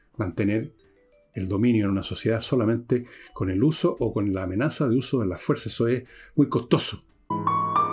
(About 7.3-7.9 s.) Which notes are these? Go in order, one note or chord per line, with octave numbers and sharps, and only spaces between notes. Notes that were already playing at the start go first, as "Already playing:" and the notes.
Already playing: G#2 E3 B5
C#6
D6